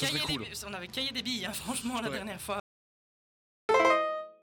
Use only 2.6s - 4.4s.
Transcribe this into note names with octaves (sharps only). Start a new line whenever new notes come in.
A4
C5
E4
C5
D#5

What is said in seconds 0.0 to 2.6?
cool. On avait caillé des billes, hein, franchement, la Ouais. dernière fois.